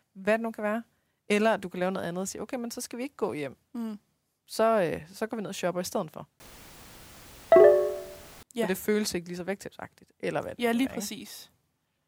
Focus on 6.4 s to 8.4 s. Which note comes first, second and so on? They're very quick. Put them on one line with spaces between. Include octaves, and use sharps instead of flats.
E5 F#4 G#4 D5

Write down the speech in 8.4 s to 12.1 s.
Ja. Og det føles ikke lige så vægttabsagtigt. Eller hvad det Ja, lige er, ikke? præcis.